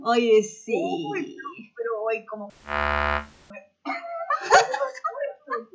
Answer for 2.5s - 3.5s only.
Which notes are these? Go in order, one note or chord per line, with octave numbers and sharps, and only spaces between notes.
D2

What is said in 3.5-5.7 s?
que... ¿Sabes